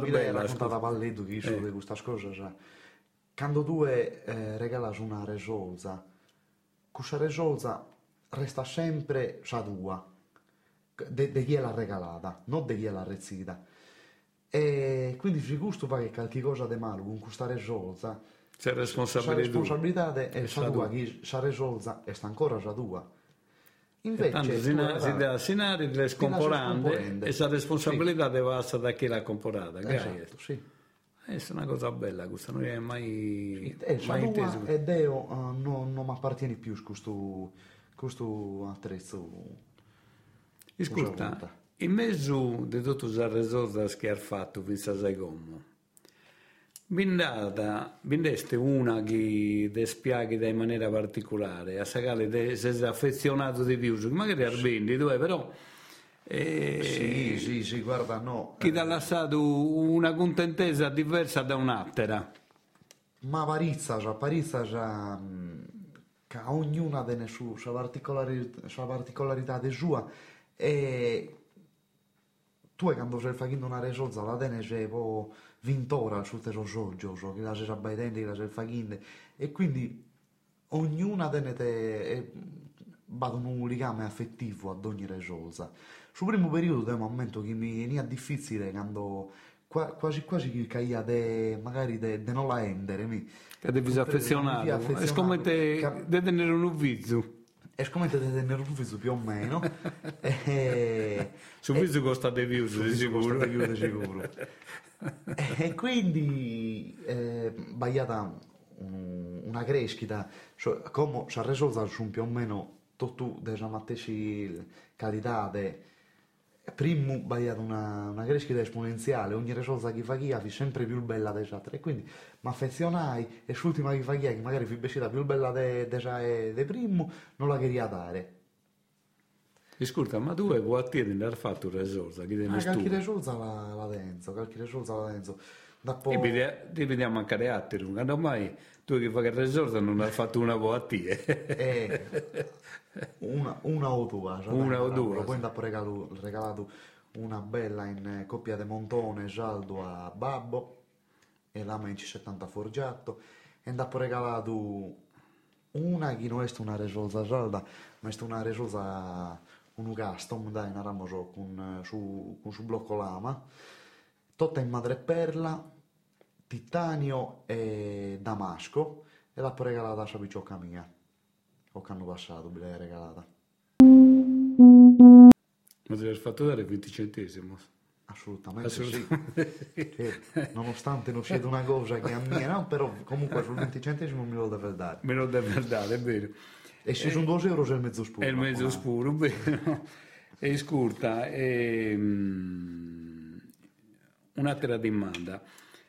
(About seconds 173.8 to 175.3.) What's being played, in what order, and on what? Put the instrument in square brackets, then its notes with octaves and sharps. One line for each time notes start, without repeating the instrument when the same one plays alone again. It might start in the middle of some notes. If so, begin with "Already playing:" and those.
Already playing: [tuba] C4
B3
B3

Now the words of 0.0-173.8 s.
mi bella. raccontata a scusa. Palletto che io Eh. di questa cosa, sa, quando tu eh, regalas una resolza, questa resolza resta sempre sa tua, di chi l'ha regalata, non di chi l'ha rezzita. E quindi se gusto fa che qualche cosa di male con questa resolza, C'è la responsabilità. responsabilità è sa sa tua, tua. chi sa resolza è sta ancora sa tua. Invece, Tanto si, na- si dà sinari le scomporande e la responsabilità deve essere da chi l'ha comprata. Sì, esatto, sì. È una cosa bella questa, non è mai, E sa mai inteso. ed io eh, non, non mi appartiene più questo, questo attrezzo. Ascolta, in mezzo di tutte le risorse che ha fatto fino a Saigomo, Bindata, bindeste una che ti spieghi in maniera particolare, a sagale sei affezionato di più, magari arbindi, dove però eh, Sì, sì, sì, guarda, no. chi ti ha lasciato una contentezza diversa da un'altra. Ma Parizza, già, Parizza già, che ognuna delle sue sua particolarità, sua particolarità di sua e tu quando sei facendo una risolza la tene sei po' vintora sul teso soggio, so, che la sei abbaidente, che la sei facendo e quindi ognuna delle te è, vado un legame affettivo ad ogni risolza. Sul primo periodo del momento che mi veniva difficile quando qua- quasi quasi che caia de, magari de, de non la endere mi Che devi affezionato. È come te Cap- di tenere un uvizzo. è come te tenere un viso più o meno e, Su viso costa di più, di sicuro. costa di più, di sicuro. e quindi eh, bagliata un- una crescita cioè, come si è risolta più o meno tutto della qualità de- primo bagliata una, una crescita esponenziale. Ogni risolta che fa chi è sempre più bella delle altre e quindi mi affezionai e l'ultima che fa chi che magari fu più bella de, de primo non la queria dare Ascolta, ma tu vuoi attendere aver fatto una risorsa, chi te Ah, ne qualche risolta la, la denso, qualche risolta la denso. Dopo... E ti vediamo mancare altri, quando mai tu che fai che risorsa non hai fatto una buona a te. Eh, una, una o due, cioè, Una o due, Poi dopo regalo, regalato una bella in eh, coppia di montone gialdo a Babbo e la in 70 forgiato. E dopo regalato una che non è una risolta gialda ma è una risolta un custom dai una ramoso con, su, con su blocco lama tutta in madreperla titanio e damasco e l'ho regalata a Sapiccioca mia o che hanno passato me l'hai regalata